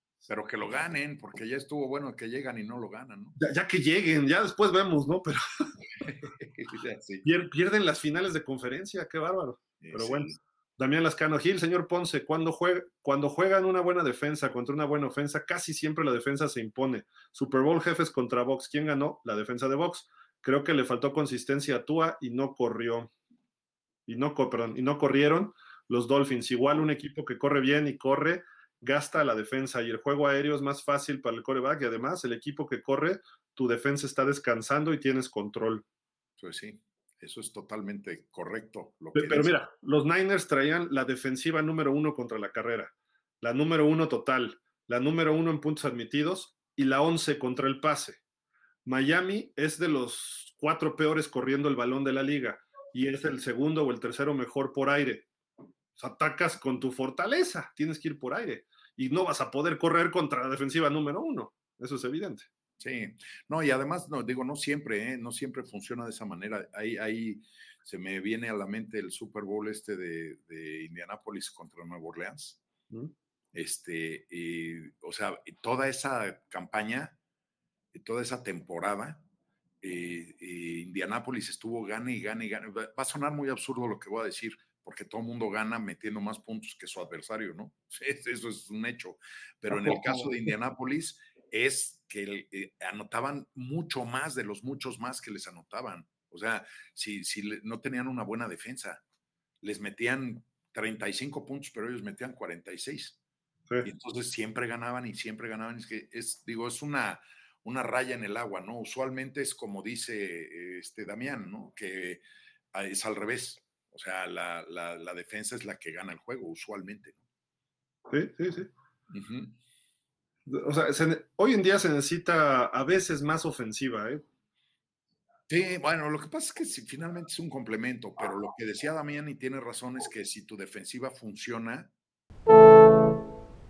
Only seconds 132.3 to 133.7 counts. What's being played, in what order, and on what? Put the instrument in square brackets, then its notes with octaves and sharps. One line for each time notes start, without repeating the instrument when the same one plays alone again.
[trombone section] C#3 E3 A3 A4